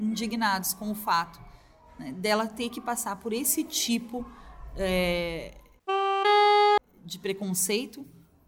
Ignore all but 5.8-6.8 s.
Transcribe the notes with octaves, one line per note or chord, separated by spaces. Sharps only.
G4
G#4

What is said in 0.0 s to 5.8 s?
indignados com o fato né, dela ter que passar por esse tipo é,